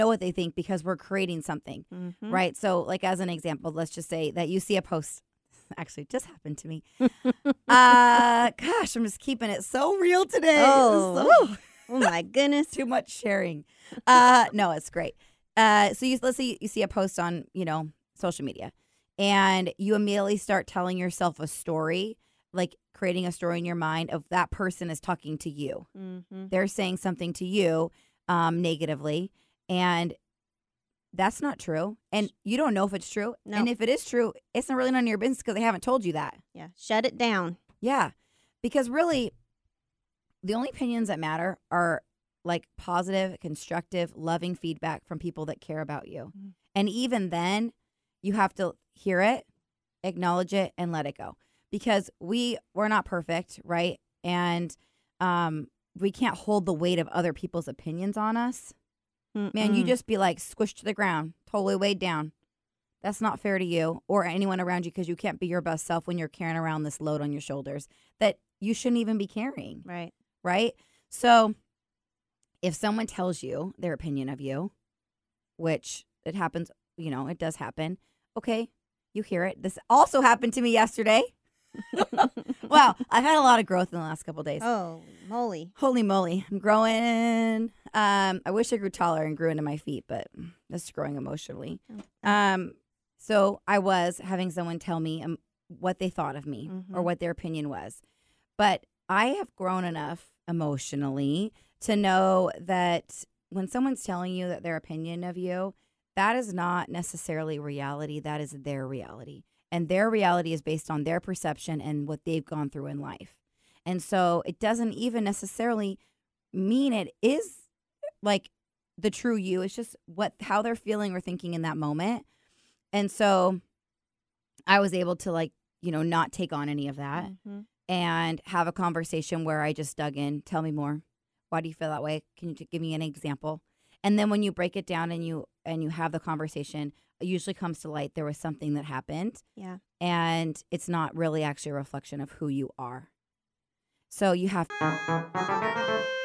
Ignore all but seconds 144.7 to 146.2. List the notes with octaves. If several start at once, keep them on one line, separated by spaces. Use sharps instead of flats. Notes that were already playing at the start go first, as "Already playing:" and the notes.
Already playing: G#4
D#3
E3
F#3 G#4
G3 A4
A3 A#4
A#3 C5
A3